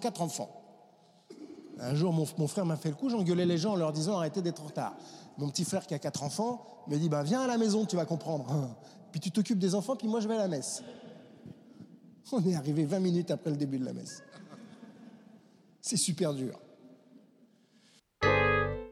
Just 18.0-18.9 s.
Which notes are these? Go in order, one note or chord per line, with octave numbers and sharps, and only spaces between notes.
G1 B3 G#4 A4 C5 D5 B6